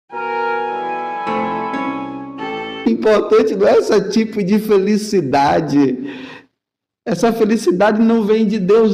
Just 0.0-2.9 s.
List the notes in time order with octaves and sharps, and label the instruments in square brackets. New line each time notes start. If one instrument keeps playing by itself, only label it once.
[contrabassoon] B2 [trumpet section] A#4 [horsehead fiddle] G#5
[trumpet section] G3 E4 A4
[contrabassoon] F1 [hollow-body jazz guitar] A3 C4
[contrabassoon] C2 [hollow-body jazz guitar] C#4
[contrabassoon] A1 [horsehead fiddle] G4 A4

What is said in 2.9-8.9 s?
importante não é esse tipo de felicidade. Essa felicidade não vem de Deus,